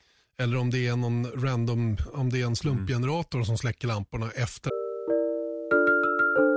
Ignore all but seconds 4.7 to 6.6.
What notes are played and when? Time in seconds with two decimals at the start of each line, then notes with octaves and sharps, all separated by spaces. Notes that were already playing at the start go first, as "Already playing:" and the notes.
Already playing: G4 A#4 D5 E6
5.08 E4 A#4 D5
5.71 D4 F4 A4 D5 F6
5.87 F6
6.03 E6
6.19 F6
6.36 D4 A4 C5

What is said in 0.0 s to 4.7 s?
eller om det är någon random, om det är en slumpgenerator som släcker lamporna efter